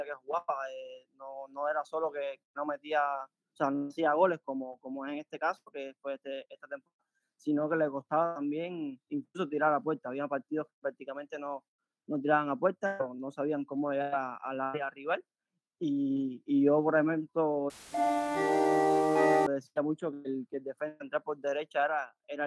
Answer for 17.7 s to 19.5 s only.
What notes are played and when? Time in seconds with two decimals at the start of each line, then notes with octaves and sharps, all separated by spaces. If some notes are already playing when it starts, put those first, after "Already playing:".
17.94 D4 F5
18.36 D#3 G4
19.15 D4 G4 D#5 G#5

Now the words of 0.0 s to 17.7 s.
que jugaba, eh, no, no era solo que no metía, o sea, no hacía goles como, como en este caso, que fue este, esta temporada sino que le costaba también incluso tirar a puerta. Había partidos que prácticamente no, no tiraban a puerta, no sabían cómo llegar al área rival. Y, y, yo por ejemplo